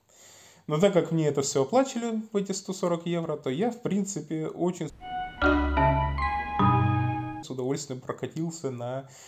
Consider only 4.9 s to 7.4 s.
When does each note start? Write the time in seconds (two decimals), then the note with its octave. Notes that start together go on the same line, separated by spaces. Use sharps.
5.02 F#5
5.42 C#2 D4 F#4 D#5 B5 F6
5.77 C#3 E5 A5
6.18 G#5 C6 B6
6.59 G2 B2 D#4 G#5 B5 D#6